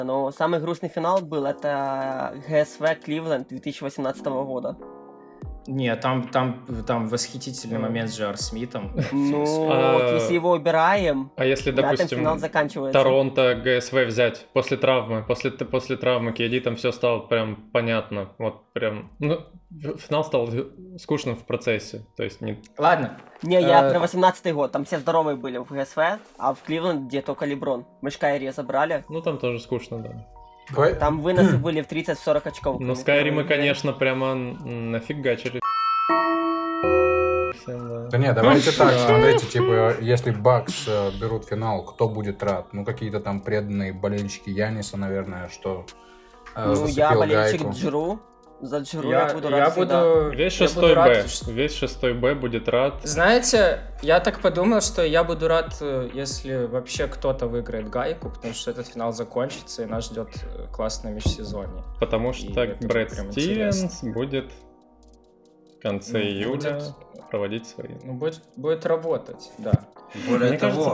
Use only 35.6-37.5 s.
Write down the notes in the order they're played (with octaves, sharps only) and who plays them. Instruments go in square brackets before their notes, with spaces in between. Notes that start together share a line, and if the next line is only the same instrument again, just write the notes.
[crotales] C#6 E6
[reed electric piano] E4 A#5 C#6 [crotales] A#6
[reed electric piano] E2 F#4 C5 [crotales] D#7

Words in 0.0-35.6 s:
но самый грустный финал был это ГСВ Кливленд 2018 года. Не, там, там, там восхитительный момент с Джар Смитом. Ну, а, вот если его убираем, а если, допустим, финал заканчивается. Торонто ГСВ взять после травмы, после, после травмы Кеди там все стало прям понятно. Вот прям, ну, финал стал скучным в процессе. То есть не... Ладно. Не, я э, про 18 год, там все здоровые были в ГСВ, а в Кливленд где только Леброн. Мы Шкайри забрали. Ну там тоже скучно, да. Там выносы были в 30-40 очков. Ну, Скайримы, конечно, прямо нафигачили